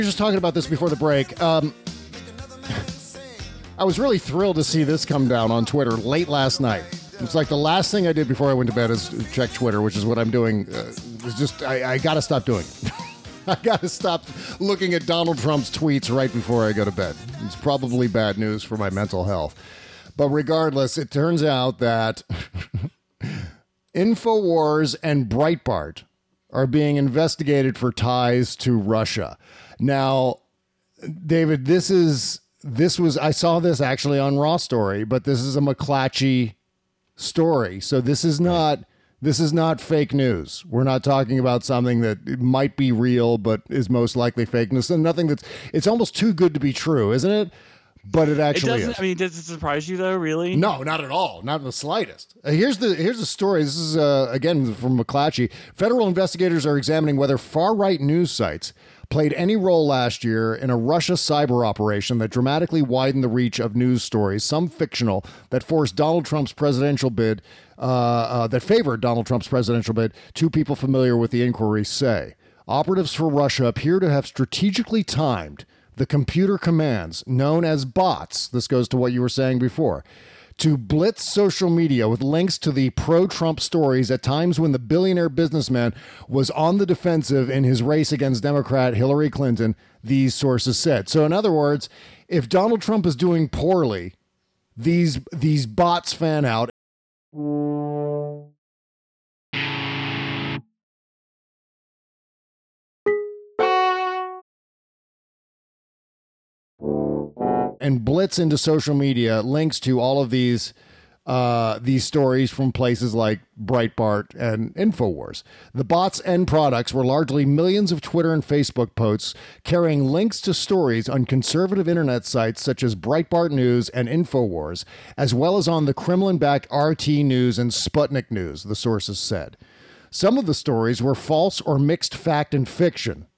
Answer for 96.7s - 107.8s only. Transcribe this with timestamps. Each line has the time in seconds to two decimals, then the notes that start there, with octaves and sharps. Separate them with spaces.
97.35 D3
99.54 A2 C#3
103.06 G#4 B6
103.59 F#4 A4 C5 F#5
106.81 D2 A2
107.38 G1 C2 B2 G#4 F#5